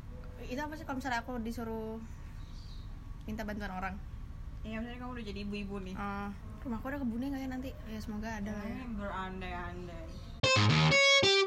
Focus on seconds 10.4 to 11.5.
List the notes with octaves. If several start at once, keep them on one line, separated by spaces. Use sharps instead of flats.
C5
G#2
D#2
C#5
G4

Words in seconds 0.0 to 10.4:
itu apa sih kalau misalnya aku disuruh minta bantuan orang Ya misalnya kamu udah jadi ibu-ibu nih. Eh, rumahku ada kebunnya nggak ya nanti ya semoga ada lah ya berandai-andai.